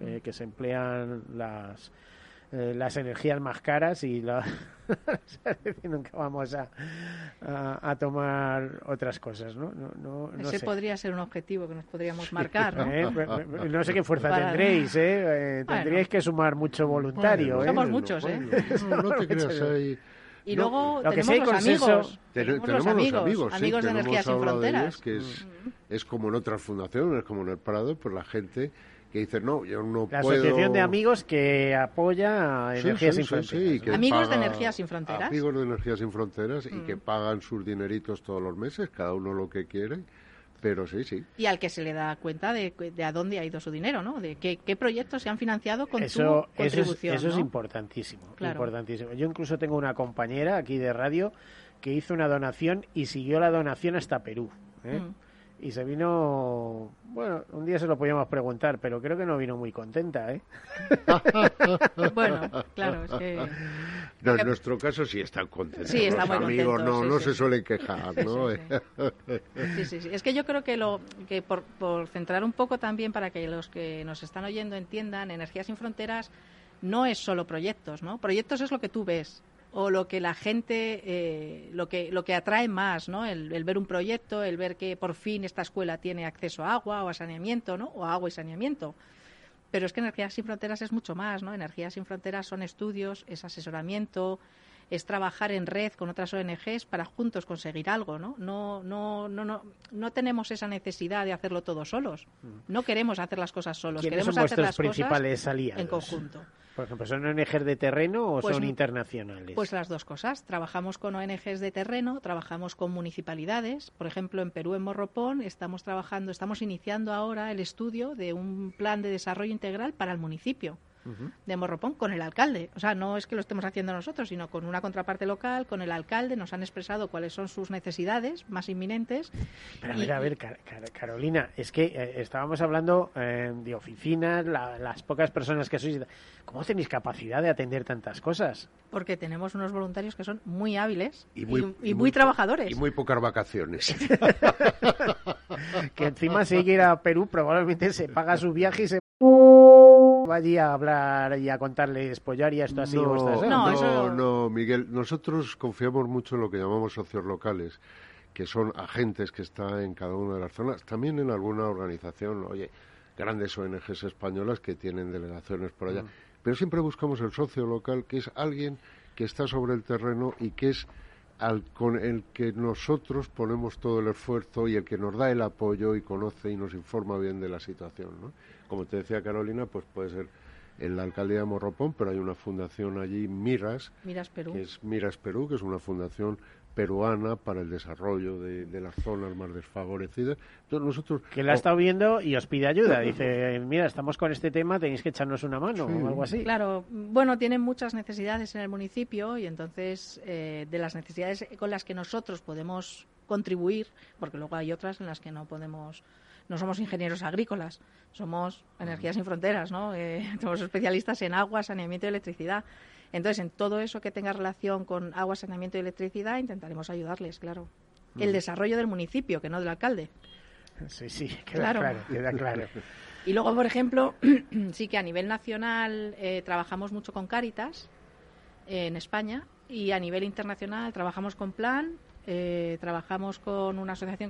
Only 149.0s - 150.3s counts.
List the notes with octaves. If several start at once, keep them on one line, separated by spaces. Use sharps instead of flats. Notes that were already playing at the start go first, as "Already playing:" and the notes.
C4